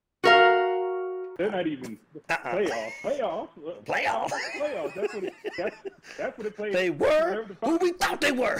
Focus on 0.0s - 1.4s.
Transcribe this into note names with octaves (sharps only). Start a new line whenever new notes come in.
F#4 A#4 F5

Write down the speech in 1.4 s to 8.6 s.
they're not even Uh-uh. playoffs. Uh, playoffs. Playoffs. Playoffs. That's what it, that's that's what it plays. They were who we thought they were.